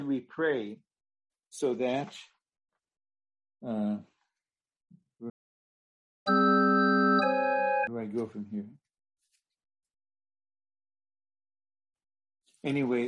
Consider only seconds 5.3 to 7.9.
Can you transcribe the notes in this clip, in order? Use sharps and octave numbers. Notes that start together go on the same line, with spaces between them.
G3 C4 G#4 E6 G6
C5 C#5 G#5